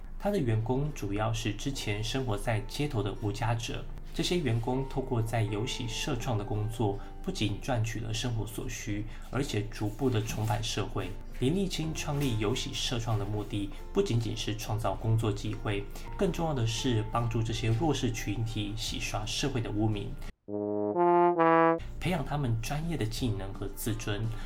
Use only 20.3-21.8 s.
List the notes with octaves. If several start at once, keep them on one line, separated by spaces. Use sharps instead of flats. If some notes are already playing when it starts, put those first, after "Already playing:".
G#2
F3
E3